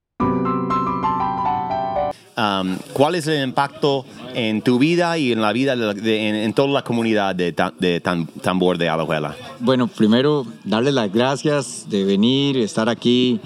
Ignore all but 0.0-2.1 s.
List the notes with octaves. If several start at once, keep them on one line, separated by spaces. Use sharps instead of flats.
C3 F#3 B3 B5 D6
C6 E6
C6 E6
B5 D6
A5 C6
G5 B5
B5
F#5 A5
E5 G5
D5 F#5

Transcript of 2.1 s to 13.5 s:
um, ¿cuál es el impacto en tu vida y en la vida de, de- en, en toda la comunidad de, de Tam- Tambor de Alajuela? Bueno, primero darles las gracias de venir, estar aquí.